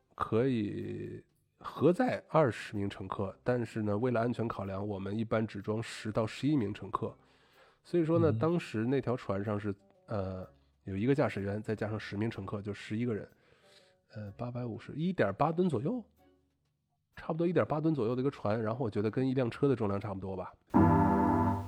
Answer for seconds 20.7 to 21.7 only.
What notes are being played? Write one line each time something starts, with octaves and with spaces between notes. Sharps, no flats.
E2 G2 E3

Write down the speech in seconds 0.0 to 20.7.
可以核载二十名乘客，但是呢，为了安全考量，我们一般只装十到十一名乘客。所以说呢，当时那条船上是呃有一个驾驶员，再加上十名乘客，就十一个人。呃，八百五十一点八吨左右。差不多一点八吨左右的一个船，然后我觉得跟一辆车的重量差不多吧。